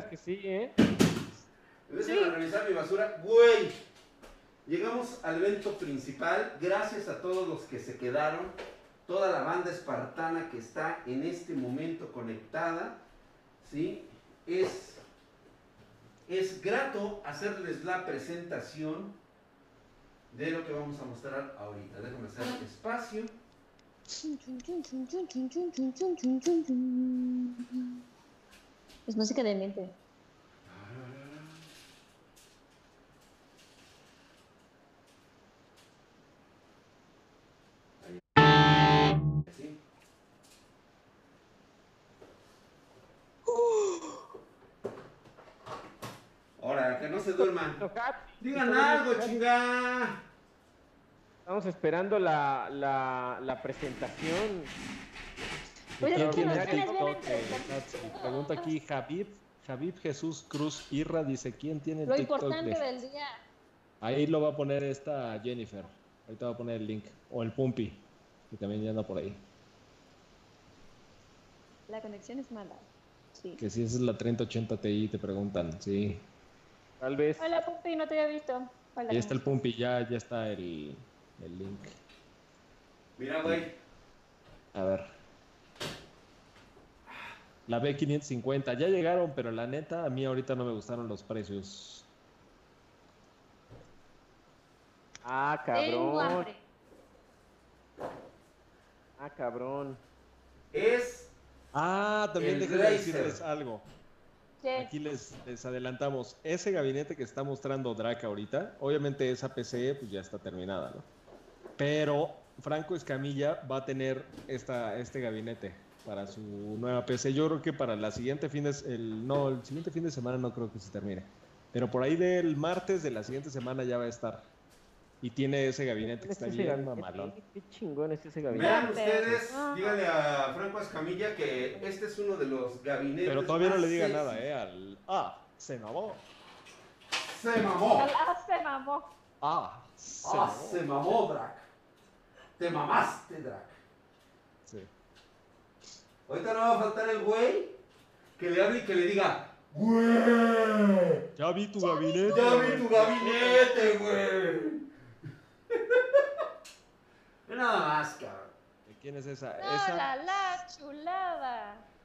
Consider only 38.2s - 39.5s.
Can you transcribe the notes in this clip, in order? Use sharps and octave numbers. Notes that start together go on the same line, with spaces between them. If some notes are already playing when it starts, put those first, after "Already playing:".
D2 D3 D#3 G4 A4